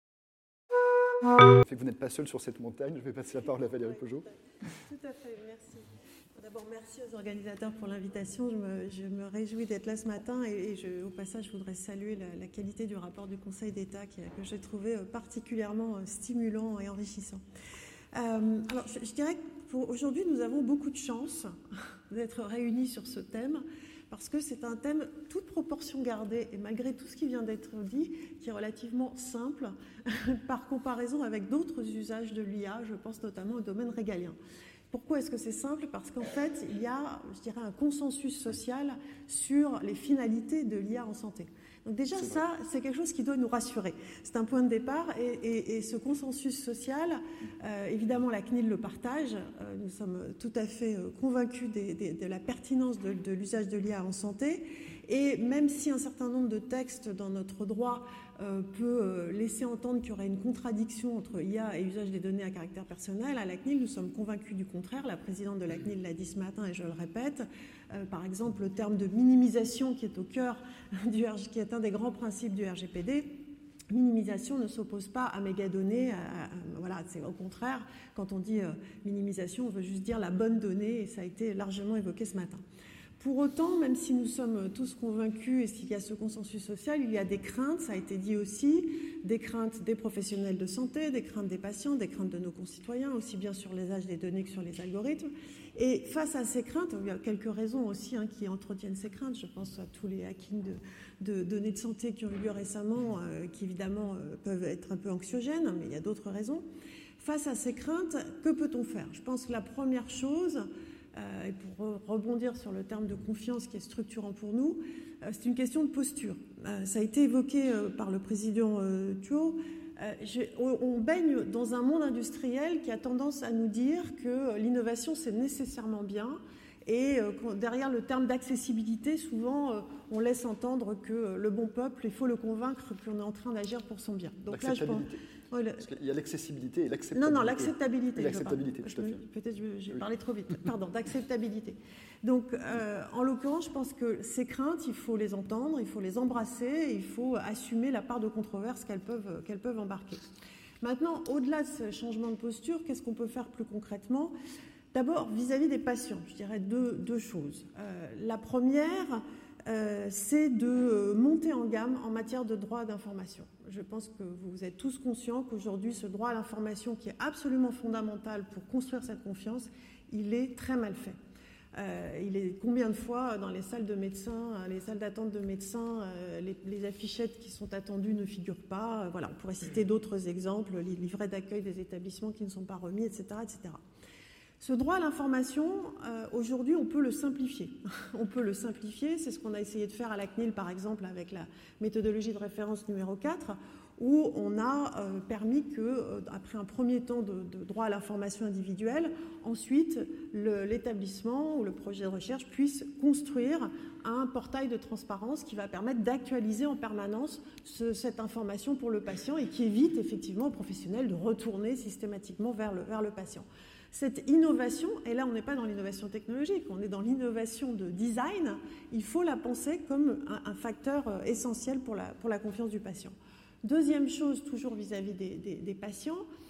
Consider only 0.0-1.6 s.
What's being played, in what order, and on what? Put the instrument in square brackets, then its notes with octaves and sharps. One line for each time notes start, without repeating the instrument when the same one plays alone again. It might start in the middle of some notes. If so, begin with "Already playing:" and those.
[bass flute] B4
B3
[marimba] B2 G4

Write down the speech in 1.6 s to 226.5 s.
le fait que vous n'êtes pas seul sur cette montagne. Je vais passer la parole à Valérie Peugeot. Tout à fait, merci. D'abord, merci aux organisateurs pour l'invitation. Je me, réjouis d'être là ce matin et, je, au passage, je voudrais saluer la, qualité du rapport du Conseil d'État que j'ai trouvé euh, particulièrement stimulant et enrichissant. alors, je, je dirais qu'aujourd'hui, nous avons beaucoup de chance d'être réunis sur ce thème parce que c'est un thème, toute proportion gardée, et malgré tout ce qui vient d'être dit, qui est relativement simple par comparaison avec d'autres usages de l'IA, je pense notamment au domaine régalien. Pourquoi est-ce que c'est simple? Parce qu'en fait, il y a, je dirais, un consensus social sur les finalités de l'IA en santé. Donc déjà, ça, c'est quelque chose qui doit nous rassurer. C'est un point de départ et, ce consensus social, euh, évidemment, la CNIL le partage. Euh, nous sommes tout à fait euh, convaincus de la pertinence de, de l'usage de l'IA en santé. Et même si un certain nombre de textes dans notre droit peut laisser entendre qu'il y aurait une contradiction entre IA et usage des données à caractère personnel, à la CNIL, nous sommes convaincus du contraire. La présidente de la CNIL l'a dit ce matin et je le répète. par exemple, le terme de minimisation qui est au cœur du qui est un des grands principes du RGPD. Minimisation ne s'oppose pas à mégadonnées. voilà, c'est au contraire, quand on dit euh, minimisation, on veut juste dire la bonne donnée, et ça a été largement évoqué ce matin. Pour autant, même si nous sommes tous convaincus et s'il y a ce consensus social, il y a des craintes, ça a été dit aussi, des craintes des professionnels de santé, des craintes des patients, des craintes de nos concitoyens, aussi bien sur les âges des données que sur les algorithmes. Et face à ces craintes, il y a quelques raisons aussi hein, qui entretiennent ces craintes. Je pense à tous les hackings de, données de santé qui ont eu lieu récemment, euh, qui évidemment euh, peuvent être un peu anxiogènes, mais il y a d'autres raisons. Face à ces craintes, que peut-on faire? Je pense que la première chose, euh, et pour rebondir sur le terme de confiance qui est structurant pour nous, euh, c'est une question de posture. Euh, ça a été évoqué par le président Thuot. on baigne dans un monde industriel qui a tendance à nous dire que l'innovation c'est nécessairement bien et derrière le terme d'accessibilité, souvent on laisse entendre que le bon peuple, il faut le convaincre qu'on est en train d'agir pour son bien. Donc là, je pense, parce qu'il y a l'accessibilité et l'acceptabilité. Non, non, l'acceptabilité. L'acceptabilité, tout à fait. Peut-être j'ai parlé trop vite. Pardon, d'acceptabilité. Donc, euh, en l'occurrence, je pense que ces craintes, il faut les entendre, il faut les embrasser, il faut assumer la part de controverse qu'elles peuvent, qu'elles peuvent embarquer. Maintenant, au-delà de ce changement de posture, qu'est-ce qu'on peut faire plus concrètement? D'abord, vis-à-vis des patients, je dirais deux, deux choses. Euh, la première, euh, c'est de euh, monter en gamme en matière de droit d'information. Je pense que vous êtes tous conscients qu'aujourd'hui, ce droit à l'information, qui est absolument fondamental pour construire cette confiance, il est très mal fait. Euh, il est combien de fois dans les salles de médecins, les salles d'attente de médecins, les, affichettes qui sont attendues ne figurent pas. voilà, on pourrait citer d'autres exemples, les livrets d'accueil des établissements qui ne sont pas remis, etc., etc. Ce droit à l'information, euh, aujourd'hui, on peut le simplifier. on peut le simplifier, c'est ce qu'on a essayé de faire à la CNIL, par exemple, avec la méthodologie de référence numéro 4, où on a euh, permis que, euh, après un premier temps de, droit à l'information individuelle, ensuite l'établissement ou le projet de recherche puisse construire un portail de transparence qui va permettre d'actualiser en permanence cette information pour le patient et qui évite effectivement aux professionnels de retourner systématiquement vers le, vers le patient. Cette innovation, et là on n'est pas dans l'innovation technologique, on est dans l'innovation de design, il faut la penser comme un, facteur euh, essentiel pour la, pour la confiance du patient. Deuxième chose, toujours vis-à-vis des, des, patients,